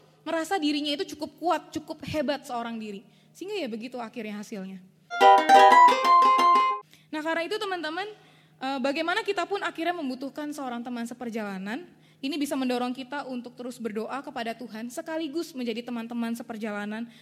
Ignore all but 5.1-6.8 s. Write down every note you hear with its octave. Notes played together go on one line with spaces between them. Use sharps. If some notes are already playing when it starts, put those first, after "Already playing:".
Already playing: F5
G4 B4 D#5
D#4
G5
G4 B4 D#5 G#5
F4 B5
G#4 C5 D6
F4 C6
G#4 C5
F4 C6
G#4 C5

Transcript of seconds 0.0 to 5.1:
merasa dirinya itu cukup kuat, cukup hebat seorang diri. Sehingga ya begitu akhirnya hasilnya.